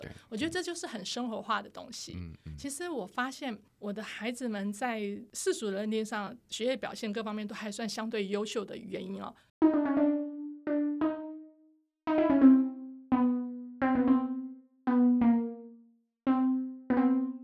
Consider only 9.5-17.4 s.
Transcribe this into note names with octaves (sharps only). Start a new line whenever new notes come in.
D#4
D4
C#4
D4
D4
D#4
D#4
E4
C#4
C4
B3
C4
B3
C4
B3
A#3
C4
B3
C4